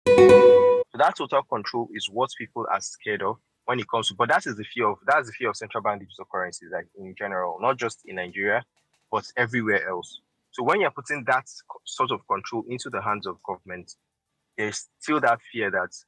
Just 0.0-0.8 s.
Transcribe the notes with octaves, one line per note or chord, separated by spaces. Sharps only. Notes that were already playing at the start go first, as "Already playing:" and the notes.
B4
F#4
B4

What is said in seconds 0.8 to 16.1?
So that total control is what people are scared of when it comes to, but that is the fear of, that's the fear of central bank digital currencies, like in general, not just in Nigeria, but everywhere else. So when you're putting that sort of control into the hands of government, there's still that fear that